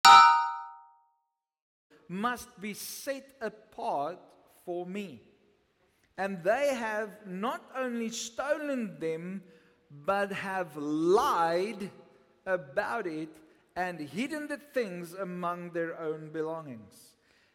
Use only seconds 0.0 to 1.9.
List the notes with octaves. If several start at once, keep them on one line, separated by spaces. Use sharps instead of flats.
G5 A#5 D#6 E6 F#6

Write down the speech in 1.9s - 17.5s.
must be set apart for me. And they have not only stolen them, but have lied about it and hidden the things among their own belongings.